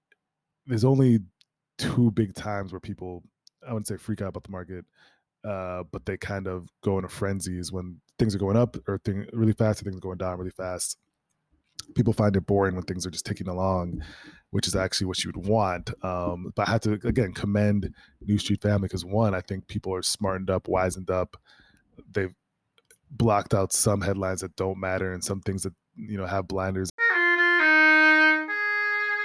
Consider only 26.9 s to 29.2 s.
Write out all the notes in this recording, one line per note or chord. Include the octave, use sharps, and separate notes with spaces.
A#4
F#4
F4
F4
D#4
G#4